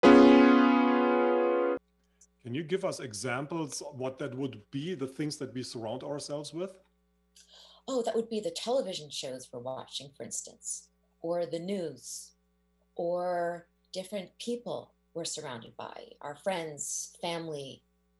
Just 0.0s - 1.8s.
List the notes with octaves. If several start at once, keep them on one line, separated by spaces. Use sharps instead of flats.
B3 C#4 F4 G#4 B4